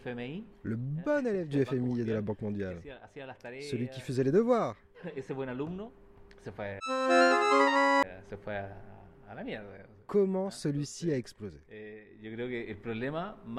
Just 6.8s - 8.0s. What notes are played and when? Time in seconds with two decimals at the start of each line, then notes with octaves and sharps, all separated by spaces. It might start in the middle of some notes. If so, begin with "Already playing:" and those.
Already playing: E6
6.88 C4
7.09 F4 E6
7.20 F6
7.30 G#4 E6
7.41 E6
7.51 C#4 C6
7.59 B5
7.67 A#5
7.71 C#4 B5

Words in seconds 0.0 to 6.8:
le bon élève du FMI et de la Banque mondiale, celui qui faisait les devoirs,